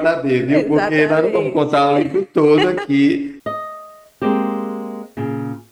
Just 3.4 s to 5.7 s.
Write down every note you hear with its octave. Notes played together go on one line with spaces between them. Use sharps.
D#5
G#3 A#3 C4 G4
A#2 C#3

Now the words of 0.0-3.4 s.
saber, viu? Exatamente. Porque nós não vamos contar o livro todo aqui,